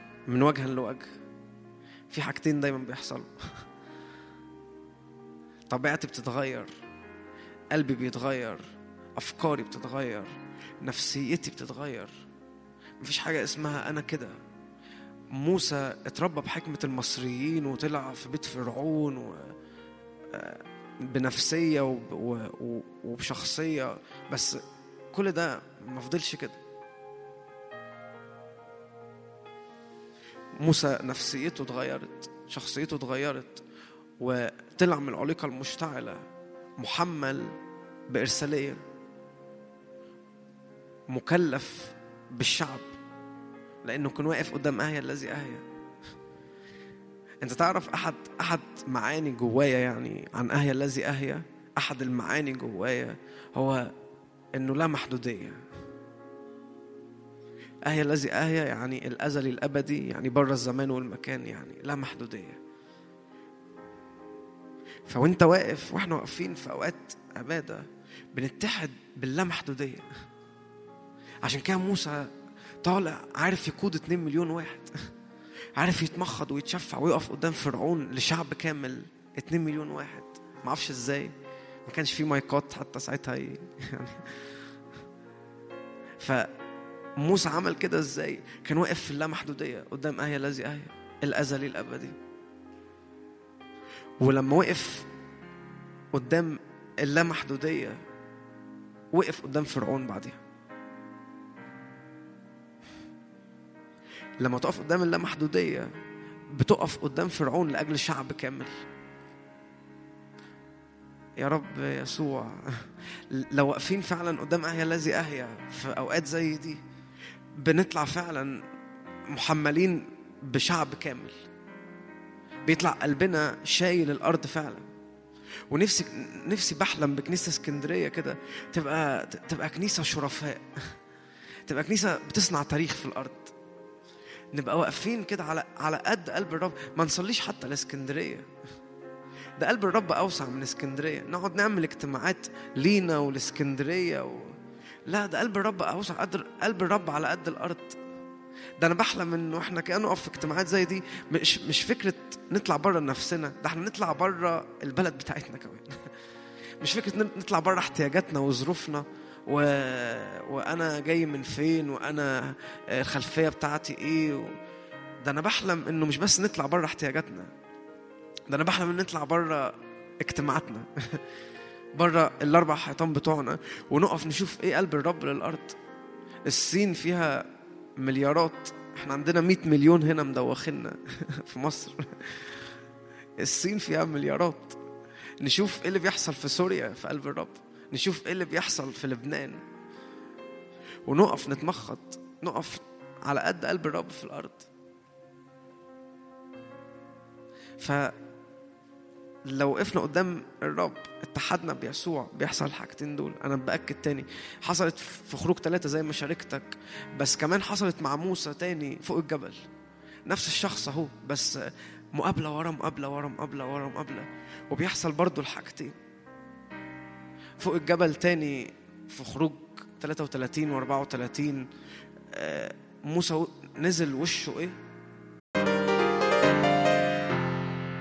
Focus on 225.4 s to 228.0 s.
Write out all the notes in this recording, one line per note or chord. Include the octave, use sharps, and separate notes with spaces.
G2 D#3 G3 C5 D#5
A#4 D5
G4 A#4
F4 G#4
G#4 C5
A#4 D5
F2 D3 G3 C5 D#5
D5 F5
C5 D#5
F2 C3 F3